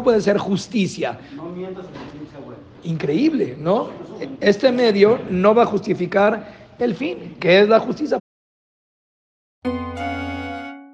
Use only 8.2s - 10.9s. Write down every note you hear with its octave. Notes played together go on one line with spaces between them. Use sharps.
F2 B3 C6
C#4 F5 F#5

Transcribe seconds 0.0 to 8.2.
puede ser justicia. Increíble, ¿no? Este medio no va a justificar el fin, que es la justicia,